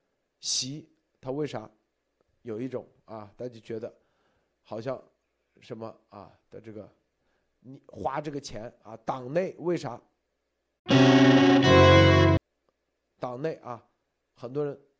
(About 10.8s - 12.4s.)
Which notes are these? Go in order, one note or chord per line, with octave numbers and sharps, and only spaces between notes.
C3 C4 C#4 F#4
F#1 E3 E4 F#4 C5